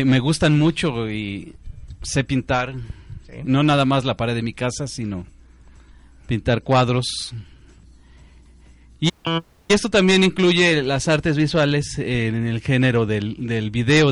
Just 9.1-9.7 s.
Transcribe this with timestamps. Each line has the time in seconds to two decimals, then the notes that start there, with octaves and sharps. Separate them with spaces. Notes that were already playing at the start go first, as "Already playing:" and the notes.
9.27 E3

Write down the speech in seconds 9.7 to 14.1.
esto también incluye las artes visuales en el género del, del video,